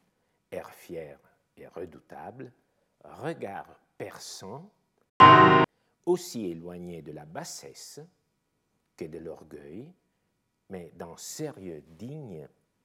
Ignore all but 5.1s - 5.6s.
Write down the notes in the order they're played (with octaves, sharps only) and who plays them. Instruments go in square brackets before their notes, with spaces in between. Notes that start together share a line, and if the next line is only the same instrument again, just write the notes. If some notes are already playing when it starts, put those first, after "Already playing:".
[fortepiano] C3 D#3 F#3 [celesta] C6